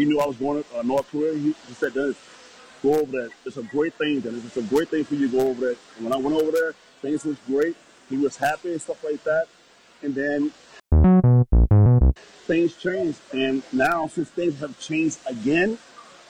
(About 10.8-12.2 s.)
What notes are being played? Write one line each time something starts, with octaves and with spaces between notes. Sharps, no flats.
D#2
F#3
B2
A#1
G#2
B2
C2